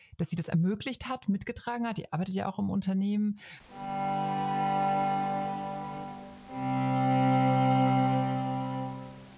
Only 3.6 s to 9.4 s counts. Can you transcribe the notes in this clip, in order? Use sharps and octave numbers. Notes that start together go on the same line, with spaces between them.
D3 G3 B3
C3 G3 C4